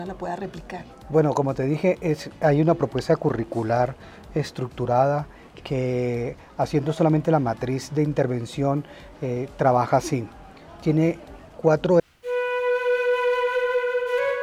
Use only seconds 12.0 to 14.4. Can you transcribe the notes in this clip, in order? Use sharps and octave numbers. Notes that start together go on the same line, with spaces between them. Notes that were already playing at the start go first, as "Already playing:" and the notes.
B4
B4
C#5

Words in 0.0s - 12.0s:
la pueda replicar? Bueno, como te dije, es, hay una propuesta curricular estructurada que haciendo solamente la matriz de intervención eh, trabaja así. Tiene cuatro